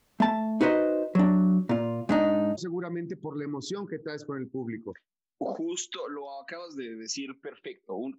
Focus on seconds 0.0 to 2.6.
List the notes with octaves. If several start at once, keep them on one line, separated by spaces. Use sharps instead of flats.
A3 A5
D#4 F#4 B4 C5 D#5
F#3 D4
A#2 F4
G#2 D4 D#4